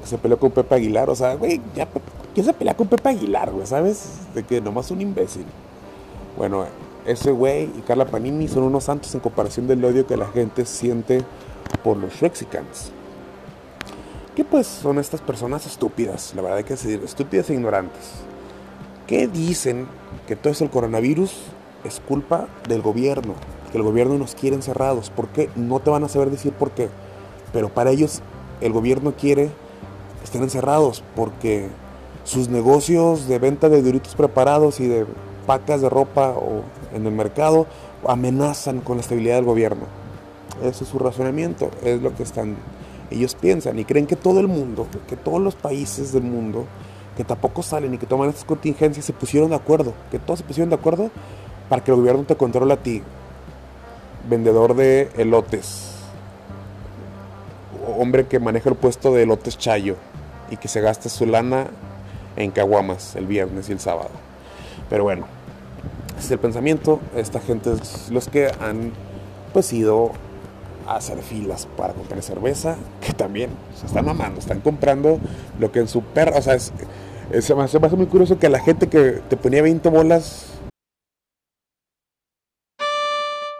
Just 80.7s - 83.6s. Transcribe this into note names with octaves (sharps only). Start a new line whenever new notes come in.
D5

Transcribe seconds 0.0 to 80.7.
que se peleó con Pepe Aguilar, o sea, güey, ya, ¿quién se pelea con Pepe Aguilar, güey? ¿Sabes? De que nomás un imbécil. Bueno, ese güey y Carla Panini son unos santos en comparación del odio que la gente siente por los Rexicans. ¿Qué pues son estas personas estúpidas, la verdad hay que decir, estúpidas e ignorantes. ¿Qué dicen que todo eso el coronavirus es culpa del gobierno, que el gobierno nos quiere encerrados. ¿Por qué? No te van a saber decir por qué. Pero para ellos el gobierno quiere estar encerrados porque sus negocios de venta de duritos preparados y de pacas de ropa o en el mercado amenazan con la estabilidad del gobierno. Ese es su razonamiento, es lo que están ellos piensan y creen que todo el mundo, que todos los países del mundo que tampoco salen y que toman estas contingencias se pusieron de acuerdo, que todos se pusieron de acuerdo para que el gobierno te controle a ti, vendedor de elotes, hombre que maneja el puesto de elotes chayo y que se gasta su lana en caguamas el viernes y el sábado. Pero bueno, ese es el pensamiento. Esta gente es los que han pues ido a hacer filas para comprar cerveza, que también se están amando, están comprando lo que en su perro, o sea, es, se me hace muy curioso que la gente que te ponía 20 bolas